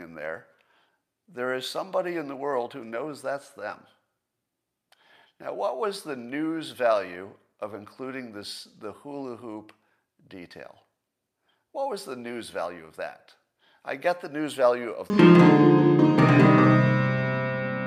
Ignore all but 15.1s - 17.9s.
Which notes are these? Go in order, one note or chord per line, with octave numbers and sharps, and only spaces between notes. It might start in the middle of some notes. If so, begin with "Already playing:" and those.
Already playing: G#3
F3 D#4
D#3
D3 D#4
F3
F3
D#4
C3 D#3
D3
D#3 G3
C3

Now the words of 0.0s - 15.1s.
in there, there is somebody in the world who knows that's them. Now, what was the news value of including this, the hula hoop detail? What was the news value of that? I get the news value of